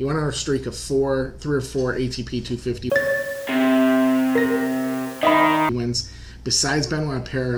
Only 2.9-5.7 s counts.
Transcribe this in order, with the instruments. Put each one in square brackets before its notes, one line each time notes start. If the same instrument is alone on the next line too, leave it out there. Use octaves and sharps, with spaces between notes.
[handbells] C#5 A6
[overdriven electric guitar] C3
[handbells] A#4 A#6
[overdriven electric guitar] D#3 [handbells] D#5 E5 B5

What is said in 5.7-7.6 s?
wins. Besides Benoit Paire,